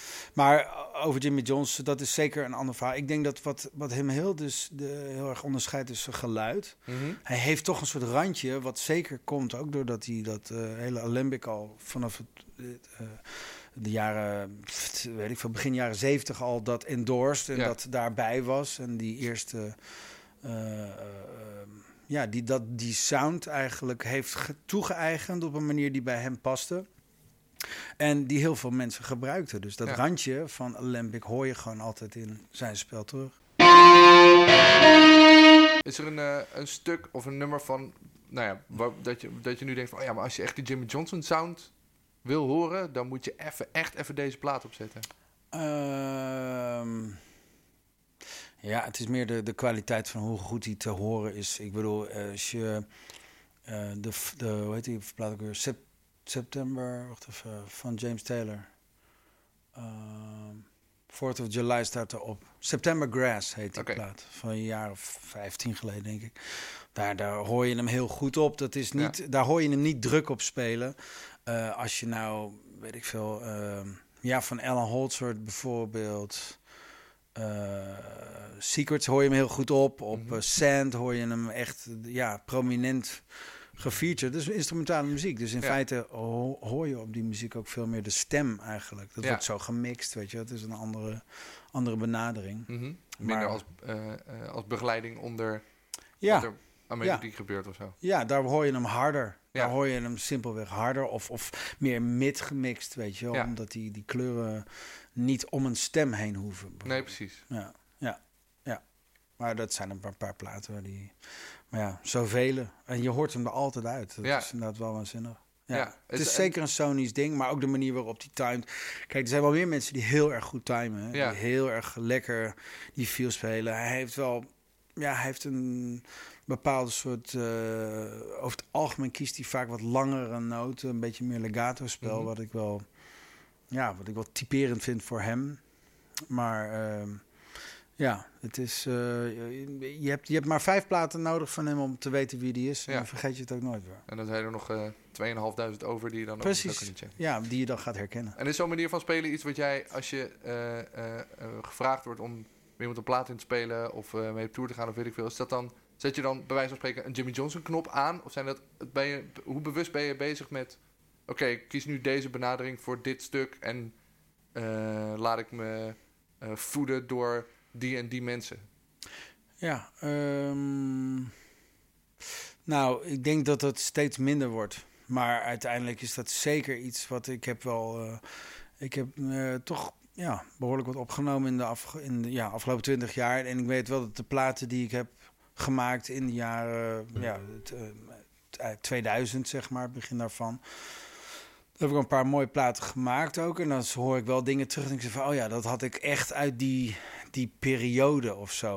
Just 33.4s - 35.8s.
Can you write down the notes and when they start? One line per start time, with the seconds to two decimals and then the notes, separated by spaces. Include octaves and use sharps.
33.60 F4 C5
34.48 F#4 E5
34.82 D#4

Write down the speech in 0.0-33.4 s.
Maar over Jimmy Jones, dat is zeker een ander verhaal. Ik denk dat wat, wat hem heel, dus de, heel erg onderscheidt is zijn geluid. Mhm. Hij heeft toch een soort randje, wat zeker komt ook doordat hij dat eh, hele alembic al vanaf het, eh, de jaren, weet ik veel, begin jaren zeventig al dat endorsed en Ja. dat daarbij was. En die eerste, eh, ja, die dat die sound eigenlijk heeft ge- toegeëigend op een manier die bij hem paste. En die heel veel mensen gebruikten. Dus dat Ja. randje van alembic hoor je gewoon altijd in zijn spel terug.